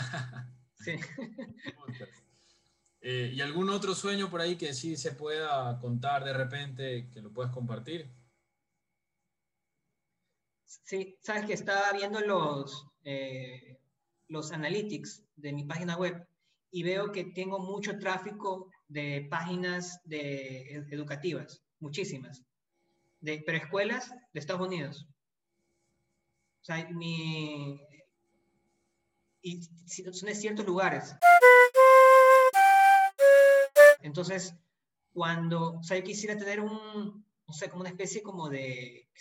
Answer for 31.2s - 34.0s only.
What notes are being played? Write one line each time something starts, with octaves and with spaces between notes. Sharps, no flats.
F5
B4
C5
G5
C#5
D5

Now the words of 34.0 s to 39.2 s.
Entonces, cuando, o sea, yo quisiera tener un, no sé, como una especie como de, qué